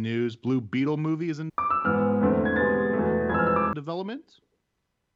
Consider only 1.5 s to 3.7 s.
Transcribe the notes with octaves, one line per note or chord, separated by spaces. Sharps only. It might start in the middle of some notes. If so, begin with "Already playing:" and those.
D6
E6
G#2 E3 B3 F6
E2 D3 A3 C4
G#6
C3 G#3 B3 A6
E2 B2 A3
F2 E3 G#3 C4 E6 G#6
F6
E6
D6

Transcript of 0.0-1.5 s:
news: Blue Beetle movie is in